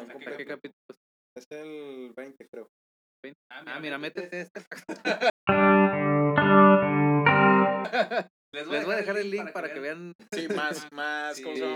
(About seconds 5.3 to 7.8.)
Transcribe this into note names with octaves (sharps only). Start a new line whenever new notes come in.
G3 D4
D3
G3 D4
D3
G3 C4 A#4